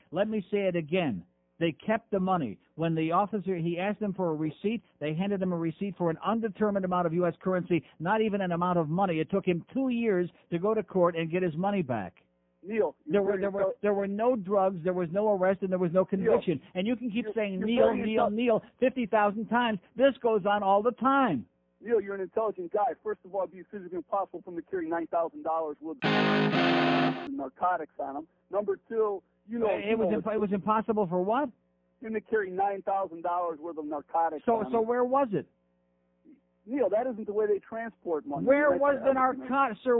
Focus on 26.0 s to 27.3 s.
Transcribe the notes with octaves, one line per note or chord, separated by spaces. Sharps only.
D#3 G#3 C4
D#3 C4 F4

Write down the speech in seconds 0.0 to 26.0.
Let me say it again. They kept the money. When the officer, he asked them for a receipt, they handed him a receipt for an undetermined amount of U.S. currency, not even an amount of money. It took him two years to go to court and get his money back. Neil, There were there were there were no drugs, there was no arrest, and there was no conviction. And you can keep saying Neil, Neil, Neil fifty thousand times. This goes on all the time. Neil, you're an intelligent guy. First of all, it'd be physically impossible for him to carry nine thousand dollars worth